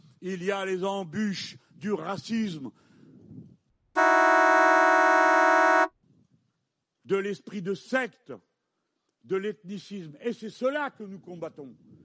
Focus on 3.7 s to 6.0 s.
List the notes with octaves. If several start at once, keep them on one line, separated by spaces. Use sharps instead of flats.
D#4 E4 F#4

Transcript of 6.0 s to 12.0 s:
de l'esprit de secte, de l'ethnicisme. Et c'est cela que nous combattons.